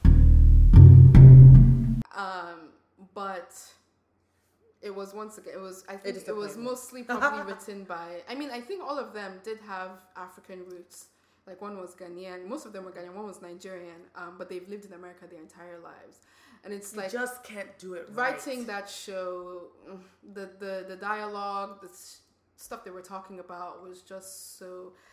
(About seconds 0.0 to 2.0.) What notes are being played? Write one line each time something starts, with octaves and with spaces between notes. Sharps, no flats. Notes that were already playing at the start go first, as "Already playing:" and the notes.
D#1
F#2 C3
D#1 C3
A3 A#3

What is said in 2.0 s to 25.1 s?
Um, but it was once again, it was. I think it was mostly probably written by. I mean, I think all of them did have African roots. Like one was Ghanaian, most of them were Ghanaian. One was Nigerian, um, but they've lived in America their entire lives, and it's you like just can't do it right. writing that show mm, the the the dialogue the stuff they were talking about was just so